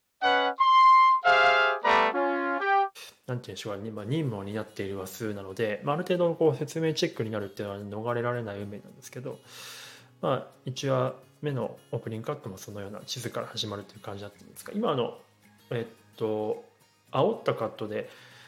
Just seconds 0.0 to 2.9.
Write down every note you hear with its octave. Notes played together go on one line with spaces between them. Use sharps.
C#4 B4 D#5 F#5
C6
G4 G#4 C5 E5 F5
G3 A3 B3 B4 D5 A#5
C#4 F4
G4 G5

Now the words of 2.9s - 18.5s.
なんていうんでしょうか、まあ、任務を担っている話数なので、まあ、ある程度こう説明チェックになるっていうのは逃れられない運命なんですけど、まあ、1話目のオープニングカットもそのような地図から始まるという感じだったんですが今の えっと煽ったカットで